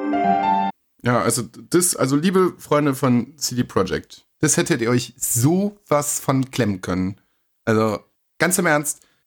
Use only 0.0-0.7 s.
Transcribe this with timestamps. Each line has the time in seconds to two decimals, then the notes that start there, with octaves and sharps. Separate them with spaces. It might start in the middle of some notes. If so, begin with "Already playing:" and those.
Already playing: A3 D4 G4 C5
0.13 F5
0.24 G3 G5
0.43 A5